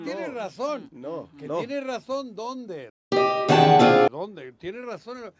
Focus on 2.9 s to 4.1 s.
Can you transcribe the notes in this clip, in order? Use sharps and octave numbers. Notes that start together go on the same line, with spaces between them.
G4 D#5
E2 D#3 G#4 F#5 G5 A5
C4 D4 F4 G#4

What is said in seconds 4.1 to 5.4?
¿Dónde? Tiene razón.